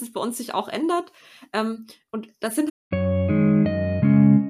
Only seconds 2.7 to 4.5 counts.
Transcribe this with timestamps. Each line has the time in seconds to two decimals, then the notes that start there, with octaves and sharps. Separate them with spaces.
2.92 F#2 C#5
3.29 D#3 G#3 D#4
3.65 F#2 D#5
4.02 C#3 G#3 C#4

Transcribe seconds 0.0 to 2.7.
es bei uns sich auch ändert. Ähm, und das sind